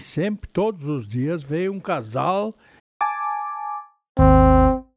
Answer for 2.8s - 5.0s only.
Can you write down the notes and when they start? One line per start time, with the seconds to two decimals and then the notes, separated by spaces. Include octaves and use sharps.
3.01 G#5 A5 D6
4.18 G#1 D#2 C4